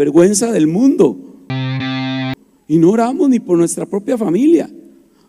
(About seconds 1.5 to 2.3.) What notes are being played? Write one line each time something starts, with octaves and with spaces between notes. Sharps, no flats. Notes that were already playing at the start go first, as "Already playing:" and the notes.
Already playing: C3
C3